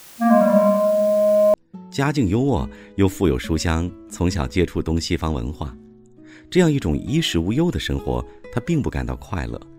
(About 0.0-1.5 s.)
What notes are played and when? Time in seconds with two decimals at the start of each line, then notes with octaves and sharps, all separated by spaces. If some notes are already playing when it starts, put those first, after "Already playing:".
0.20 A#3
0.30 G#3
0.41 G3
0.51 G#3